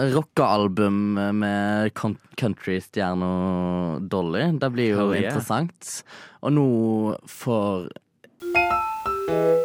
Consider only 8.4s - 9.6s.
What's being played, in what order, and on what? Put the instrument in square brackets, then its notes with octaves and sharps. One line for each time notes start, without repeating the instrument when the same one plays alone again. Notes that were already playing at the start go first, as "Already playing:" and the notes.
[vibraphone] F4
[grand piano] F5 D#7 [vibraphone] A5
[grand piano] E6
[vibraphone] G4 [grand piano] E6
[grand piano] E3 [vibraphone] G#4 D#5
[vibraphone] B4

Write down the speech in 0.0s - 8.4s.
rockealbum med countrystjerna Dolly. Det blir jo oh, yeah. interessant. Og nå for